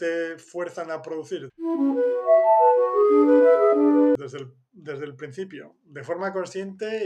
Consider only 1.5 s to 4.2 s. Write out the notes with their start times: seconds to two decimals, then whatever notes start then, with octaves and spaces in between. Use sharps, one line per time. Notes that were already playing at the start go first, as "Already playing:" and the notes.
1.58 E4
1.75 C#4
1.92 B4
2.09 F#4
2.25 E5
2.41 A5
2.58 B4
2.75 F#4
2.92 G#4
3.08 D4
3.24 B4
3.41 E5
3.58 G#4
3.74 D4
3.91 B4